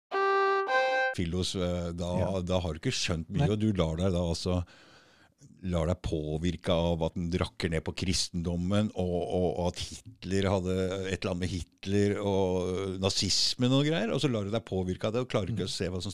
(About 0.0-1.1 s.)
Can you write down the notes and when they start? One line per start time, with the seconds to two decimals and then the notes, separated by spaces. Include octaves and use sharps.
0.12 G4
0.68 C5 G5